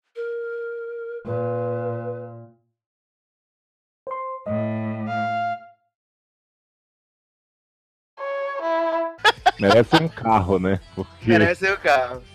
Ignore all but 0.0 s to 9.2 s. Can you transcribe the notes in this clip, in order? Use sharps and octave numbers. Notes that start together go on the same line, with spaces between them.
A#4
A#2 B4
C5 C6
A2 D#5
F5
C#5
E4